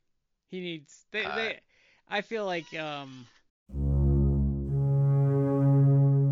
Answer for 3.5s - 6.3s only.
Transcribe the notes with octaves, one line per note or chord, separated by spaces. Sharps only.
C#2
C#3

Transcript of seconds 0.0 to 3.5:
He needs they Uh, they. I feel like um